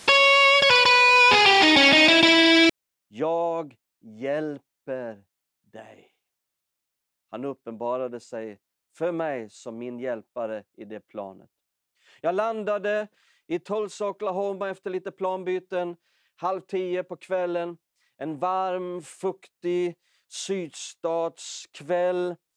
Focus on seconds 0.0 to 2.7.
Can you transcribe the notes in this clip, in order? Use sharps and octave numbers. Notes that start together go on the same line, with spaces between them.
C#5
C#5
B4
B4
G#4
G4
D#4
C#4
D#4
E4
E4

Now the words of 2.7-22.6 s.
jag hjälper dig. Han uppenbarade sig för mig som min hjälpare i det planet. Jag landade i Tulsa, Oklahoma efter lite planbyten, halv tio på kvällen. En varm, fuktig sydstatskväll